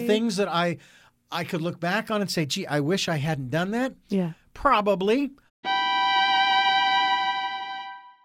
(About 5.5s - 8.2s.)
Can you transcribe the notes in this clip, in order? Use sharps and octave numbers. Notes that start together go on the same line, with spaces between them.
G5 B5